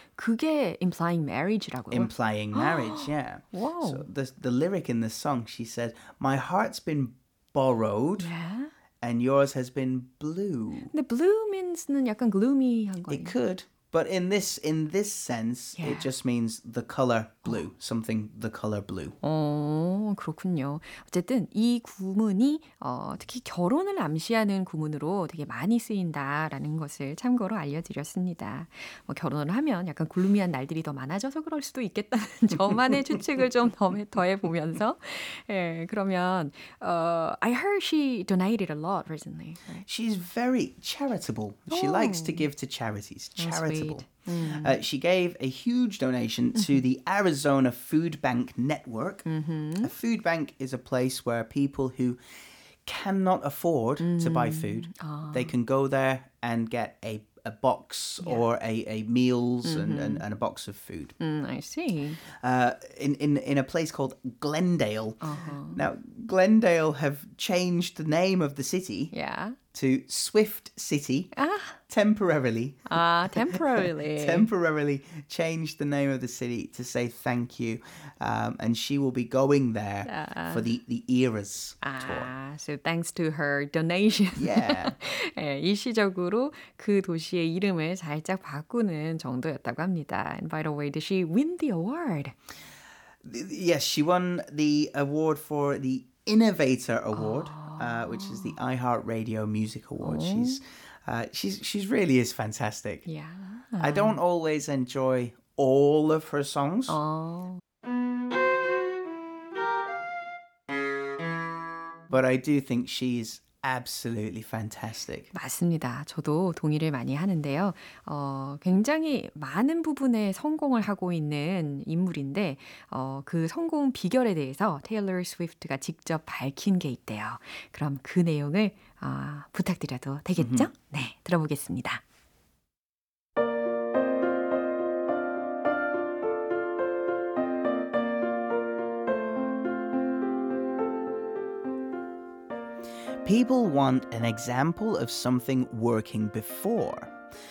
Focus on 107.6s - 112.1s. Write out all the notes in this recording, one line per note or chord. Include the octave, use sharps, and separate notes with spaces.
B3
F#4 C5
F#4
E4
G4 A#4
F5
C#3
E3